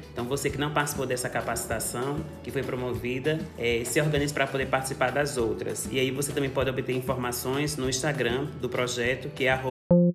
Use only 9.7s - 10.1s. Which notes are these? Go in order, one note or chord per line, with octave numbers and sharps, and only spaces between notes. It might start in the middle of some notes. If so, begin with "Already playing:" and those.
F3